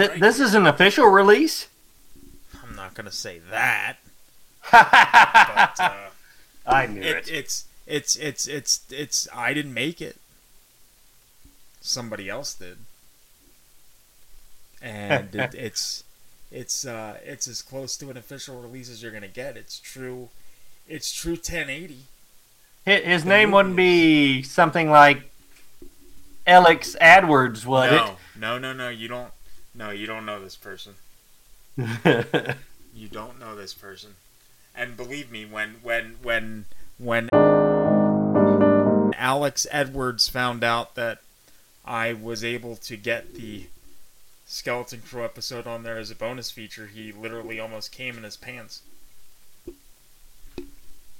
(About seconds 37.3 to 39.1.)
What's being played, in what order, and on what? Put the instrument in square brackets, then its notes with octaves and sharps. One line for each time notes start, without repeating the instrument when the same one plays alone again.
[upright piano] G#1 G#2 D#3 G#3 D#4 [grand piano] D4
[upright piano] G#1 G#2 D#3 G#3 D#4
[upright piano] G#2 G3 A#3 D#4 [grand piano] D4
[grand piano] D4
[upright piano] G#2 G3 A#3 D#4